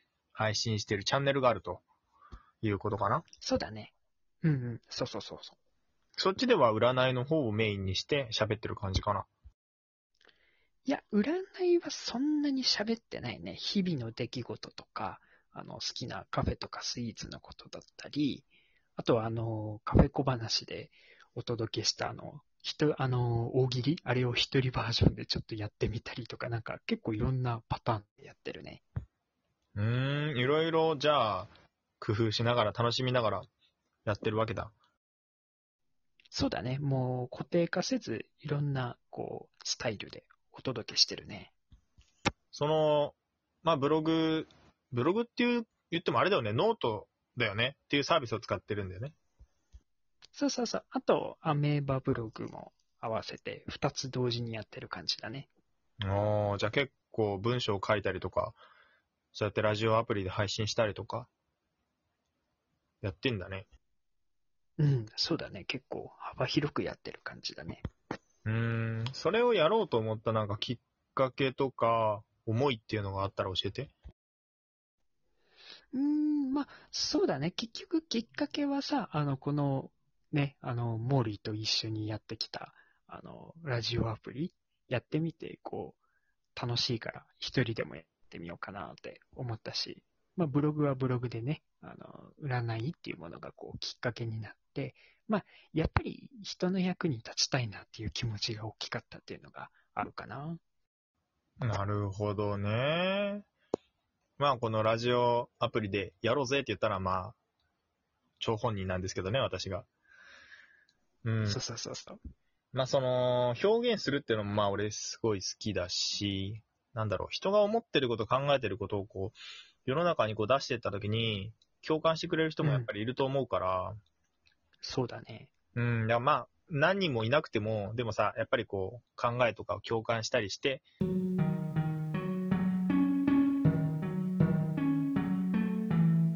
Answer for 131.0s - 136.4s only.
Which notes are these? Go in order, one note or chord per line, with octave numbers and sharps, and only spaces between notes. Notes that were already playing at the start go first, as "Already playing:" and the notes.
F#3
D#3
D#3
F#3
F#3
C#4
C#4
D#3
F#3
D#3
C#4
F#3
A3
E3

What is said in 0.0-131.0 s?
配信してるチャンネルがあるということかな？そうだね。うんうん、そうそうそうそう。そっちでは占いの方をメインにして喋ってる感じかな。いや、占いはそんなに喋ってないね。日々の出来事とか、あの、好きなカフェとかスイーツのことだったり、あとはあの、カフェ小話でお届けしたあの、ひと、あの、大喜利？あれを一人バージョンでちょっとやってみたりとか、なんか結構いろんなパターンでやってるね。うーん、いろいろ、じゃあ、工夫しながら、楽しみながらやってるわけだ。そうだね。もう固定化せず、いろんな、こう、スタイルでお届けしてるね。その、まあ、ブログ、ブログっていう、言ってもあれだよね、ノートだよねっていうサービスを使ってるんだよね。そうそうそう。あと、アメーバブログも合わせて、二つ同時にやってる感じだね。おー、じゃあ結構文章を書いたりとか、そうやってラジオアプリで配信したりとか、やってんだね。うん、そうだね。結構幅広くやってる感じだね。うん、それをやろうと思ったなんかきっかけとか、思いっていうのがあったら教えて。うん、まあ、そうだね。結局きっかけはさ、あの、この、ね、あの、モーリーと一緒にやってきた、あの、ラジオアプリ、やってみて、こう、楽しいから、一人でもやってみようかなって思ったし、まあ、ブログはブログでね、あの、占いっていうものがこう、きっかけになって、まあ、やっぱり人の役に立ちたいなっていう気持ちが大きかったっていうのがあるかな。なるほどね。まあ、このラジオアプリでやろうぜって言ったら、まあ、張本人なんですけどね、私が。うん。そうそうそうそう。まあ、その、表現するっていうのも、まあ、俺すごい好きだし、なんだろう、人が思ってること、考えてることを、こう、世の中にこう出していったときに、共感してくれる人もやっぱりいると思うから、そうだね。うん、だまあ、何人もいなくても、でもさ、やっぱりこう、考えとかを共感したりして、